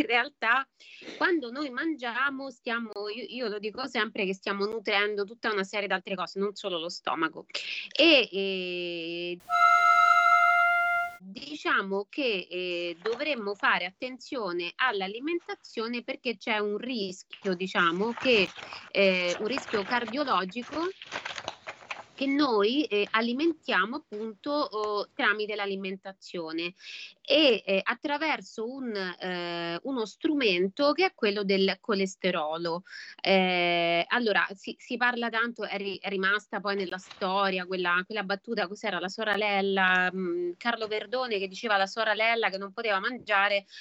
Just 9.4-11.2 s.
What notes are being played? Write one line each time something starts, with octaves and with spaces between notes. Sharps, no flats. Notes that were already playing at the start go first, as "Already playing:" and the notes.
F5 E6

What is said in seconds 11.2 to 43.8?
diciamo che eh, dovremmo fare attenzione all'alimentazione perché c'è un rischio, diciamo, che eh, un rischio cardiologico che noi eh, alimentiamo appunto oh, tramite l'alimentazione e eh, attraverso un, eh, uno strumento che è quello del colesterolo. Eh, allora, si, si, parla tanto, è, ri, è, rimasta poi nella storia quella, quella battuta, cos'era la sorella mh, mm, Carlo Verdone che diceva alla sorella che non poteva mangiare